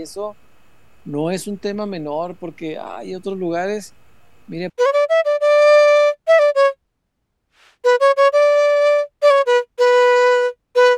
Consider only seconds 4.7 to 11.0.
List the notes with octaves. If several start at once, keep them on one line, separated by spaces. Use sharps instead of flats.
B4
C#5
D5
E5
D5
D5
E5
D5
C#5
B4
C#5
C#5
D5
D5
C#5
B4
B4
B4